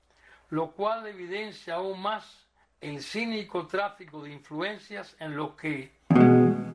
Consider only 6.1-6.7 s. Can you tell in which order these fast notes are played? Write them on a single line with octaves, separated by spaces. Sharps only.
E2 B2 G#3